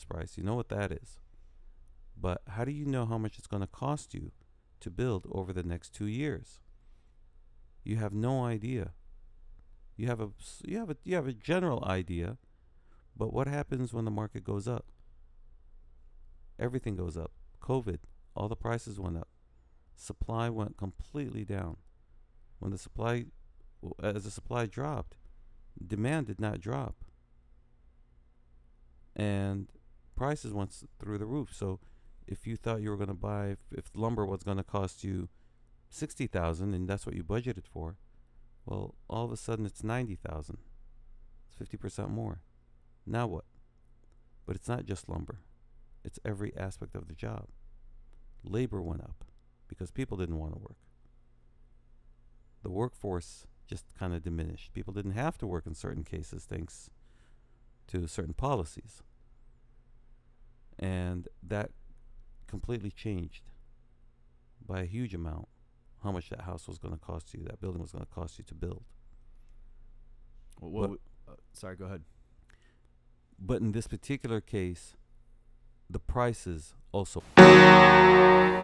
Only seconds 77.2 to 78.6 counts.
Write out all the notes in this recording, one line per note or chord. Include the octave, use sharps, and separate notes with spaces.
D#2 F#3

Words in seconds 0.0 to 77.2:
price, you know what that is. But how do you know how much it's going to cost you to build over the next 2 years? You have no idea. You have a you have a you have a general idea, but what happens when the market goes up? Everything goes up. COVID, all the prices went up. Supply went completely down. When the supply, as the supply dropped, demand did not drop. And prices went through the roof. So if you thought you were going to buy, if, if lumber was going to cost you 60,000 and that's what you budgeted for, well, all of a sudden it's 90,000. It's 50% more. Now what? But it's not just lumber. It's every aspect of the job. Labor went up because people didn't want to work. The workforce just kind of diminished. People didn't have to work in certain cases thanks to certain policies. And that completely changed by a huge amount how much that house was going to cost you, that building was going to cost you to build. What, what, But- uh, sorry, go ahead. But in this particular case, the prices also